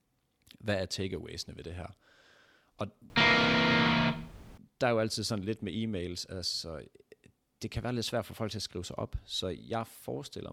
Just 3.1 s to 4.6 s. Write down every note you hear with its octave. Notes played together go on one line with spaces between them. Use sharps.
E3 A#3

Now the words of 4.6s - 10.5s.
der er jo altid sådan lidt med e-mails, altså det kan være lidt svært for folk til at skrive sig op, så jeg forestiller